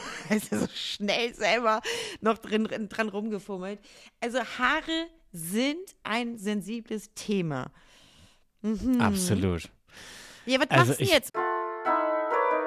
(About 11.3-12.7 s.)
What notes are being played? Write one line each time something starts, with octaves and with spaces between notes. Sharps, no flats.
A3 F4 F#5
D#4 E4 E5 F#5
A#4 B4 C#5 D5
D#4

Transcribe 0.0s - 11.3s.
weißt du, so schnell selber noch drin, dran rumgefummelt. Also Haare sind ein sensibles Thema. Absolut. Ja, was Also machst du jetzt?